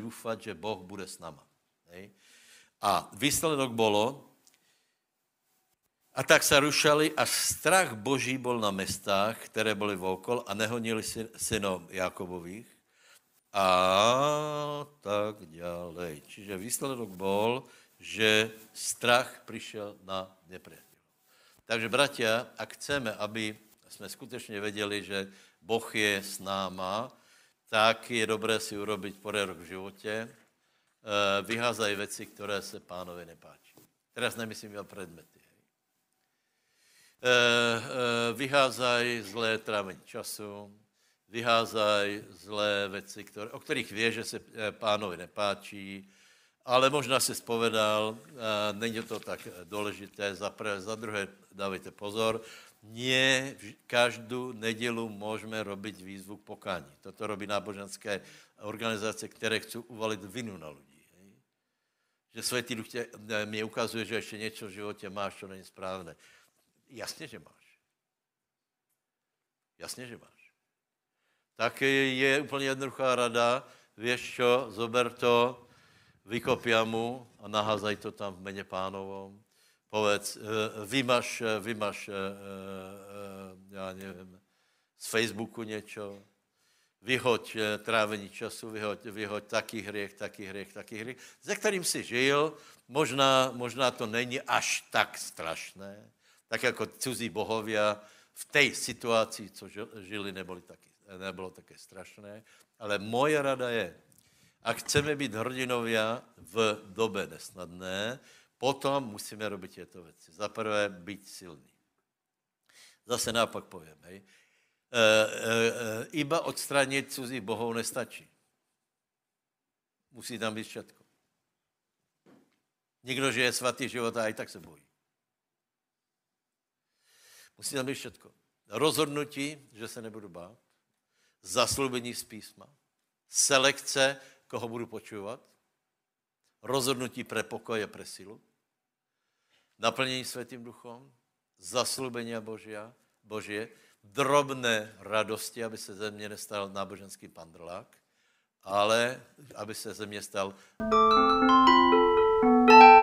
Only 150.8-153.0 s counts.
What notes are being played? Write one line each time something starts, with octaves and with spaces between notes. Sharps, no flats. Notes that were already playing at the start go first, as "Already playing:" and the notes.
Already playing: A3
A4 D6
E6
C4
E6
C4
C6
F4 B5
A4
A4
B3
A4 A5
G5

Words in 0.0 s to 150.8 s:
doufat, že Boh bude s náma. Hej? A výsledok bylo, a tak se rušali a strach Boží byl na mestách, které byly okol a nehonili synom Jakobových a tak dále. Čiže výsledok byl, že strach přišel na nepriateľa. Takže, bratia, ak chceme, aby jsme skutečně věděli, že Boh je s náma, tak je dobré si urobiť poriadok v životě, eh, vyházaj věci, které se pánovi nepáčí. Teraz nemyslím o predmety. Eh, eh, vyházaj zlé trávení času, vyházaj zlé věci, o kterých ví, že se pánovi nepáčí, ale možná si spovedal, není to tak důležité, za prvé, za druhé, dávejte pozor, nie každou nedělu můžeme robiť výzvu k pokání. Toto robí náboženské organizace, které chcou uvalit vinu na lidi. Že světý duch tě, mě ukazuje, že ještě něco v životě máš, co není správné. Jasně, že máš. Jasně, že máš. Tak je úplně jednoduchá rada, víš čo, zober to, vykop jamu a naházaj to tam v meně pánovom povedz, eh, vymaš, eh, vymaš, eh, já nevím, z Facebooku něco, vyhoď trávení času, vyhoď, vyhoď taký hriech, taký hriech, taký hriech, ze kterým si žil, možná, možná to není až tak strašné, tak jako cizí bohovia v té situaci, co žili, neboli taky, nebylo také strašné, ale moje rada je, ak chceme být hrdinovia v dobe nesnadné, Potom musíme robit těto věci. Za prvé být silný. Zase naopak povím, hej. E, e, e, iba odstranit cizí bohou nestačí. Musí tam být všetko. Někdo žije svatý život a i tak se bojí. Musí tam být všetko. Rozhodnutí, že se nebudu bát, zaslubení z písma, selekce, koho budu počúvat, rozhodnutí pre pokoj a pre silu, naplnění světým duchom, zaslubenia Božia, Božie, drobné radosti, aby se ze mě nestal náboženský pandrlák, ale aby se ze mě stal,